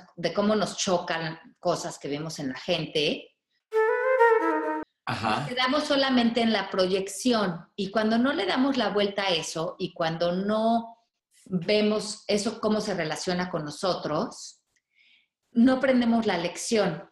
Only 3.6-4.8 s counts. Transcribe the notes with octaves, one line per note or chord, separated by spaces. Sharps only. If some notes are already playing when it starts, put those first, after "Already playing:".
A4
B4
C5
A#4
A4
E4
D#4
D#4